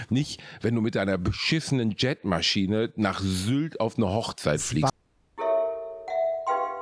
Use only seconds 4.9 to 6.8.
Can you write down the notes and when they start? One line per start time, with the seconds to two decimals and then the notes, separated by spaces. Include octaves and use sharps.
5.38 E4 G4 A4 A#4 C#5 E5
6.08 E5 F#5
6.47 D#4 G4 B4 F5 G5 C6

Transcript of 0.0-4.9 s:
Nicht, wenn du mit einer beschissenen Jetmaschine nach Sylt auf eine Hochzeit fliegst.